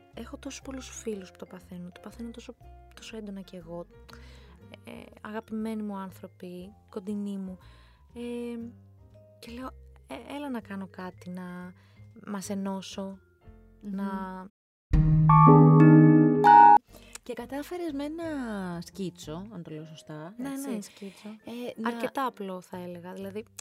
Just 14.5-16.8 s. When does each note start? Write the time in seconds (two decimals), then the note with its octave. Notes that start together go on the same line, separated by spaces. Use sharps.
14.93 D#3
15.29 A5 C#6 D6
15.47 B3 D4 G#4
15.80 D#4
16.44 G#5 A#5 F#6